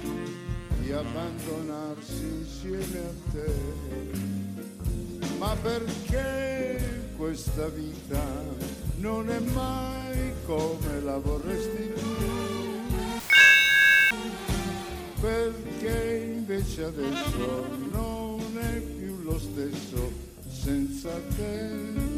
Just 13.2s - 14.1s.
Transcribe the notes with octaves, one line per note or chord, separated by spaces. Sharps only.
G6 G#6 C#7 E7 F7